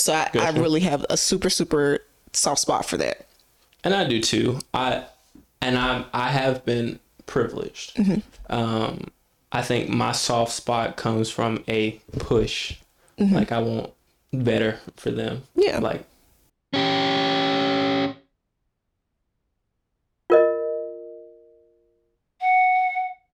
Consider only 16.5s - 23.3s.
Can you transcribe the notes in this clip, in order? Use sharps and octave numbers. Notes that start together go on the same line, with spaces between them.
C#4 G4
F4 A#4 D#5
F#5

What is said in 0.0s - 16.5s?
So I, I really have a super, super soft spot for that. and I do too. I and I I have been privileged. Mm-hmm. Um, I think my soft spot comes from a push. Like I want better for them. Mm-hmm. Yeah. Like